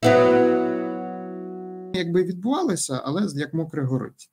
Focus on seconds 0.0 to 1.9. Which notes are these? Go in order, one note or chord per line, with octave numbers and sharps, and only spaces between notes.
F#3 B3 E4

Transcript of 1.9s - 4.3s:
якби відбувалися, але як мокре горить.